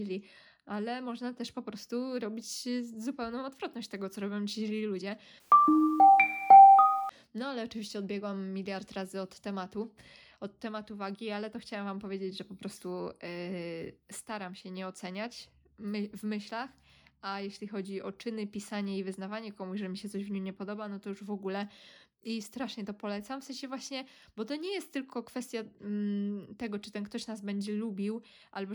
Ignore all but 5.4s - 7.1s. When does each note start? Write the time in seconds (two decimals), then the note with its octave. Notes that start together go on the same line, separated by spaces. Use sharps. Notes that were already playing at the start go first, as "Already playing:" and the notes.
5.52 D6
5.68 D#4
6.00 G5
6.20 D7
6.50 G5
6.79 D#6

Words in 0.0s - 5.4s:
źli, ale można też po prostu robić zupełną odwrotność tego, co robią ci źli ludzie.